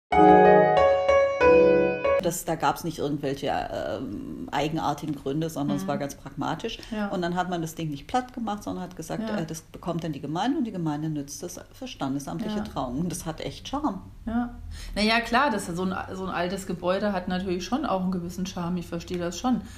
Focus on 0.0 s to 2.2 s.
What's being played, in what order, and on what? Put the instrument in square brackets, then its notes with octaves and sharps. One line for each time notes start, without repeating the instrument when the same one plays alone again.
[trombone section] D#3 F#3 D#4 G#4 [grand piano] F#5
[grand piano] F#5
D#5
C#5
C#5
[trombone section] C#2 C#3 F#3 D#4 [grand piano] B4
[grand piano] C#5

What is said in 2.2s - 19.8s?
das, da gab es nicht irgendwelche ähm, eigenartigen Gründe, sondern es war ganz pragmatisch. Mhm. Ja. Und dann hat man das Ding nicht platt gemacht, sondern hat gesagt, Ja. äh, das bekommt dann die Gemeinde und die Gemeinde nützt das für standesamtliche Ja. Trauungen. Und das hat echt Charme. Ja. Naja, klar, das ist so, ein, so ein altes Gebäude hat natürlich schon auch einen gewissen Charme. Ich verstehe das schon.